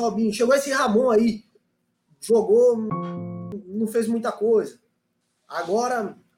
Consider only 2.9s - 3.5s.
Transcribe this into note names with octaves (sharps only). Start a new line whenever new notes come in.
F3 C#6
A2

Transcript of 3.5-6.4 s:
não fez muita coisa. Agora,